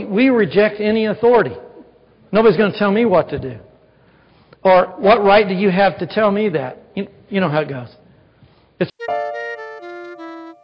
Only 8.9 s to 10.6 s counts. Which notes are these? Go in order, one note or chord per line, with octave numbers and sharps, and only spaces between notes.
A#4
A4 D5 F5
A#4
A4
F4
E4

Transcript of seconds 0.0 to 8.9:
we reject any authority. Nobody's going to tell me what to do. Or what right do you have to tell me that? You, you know how it goes. It's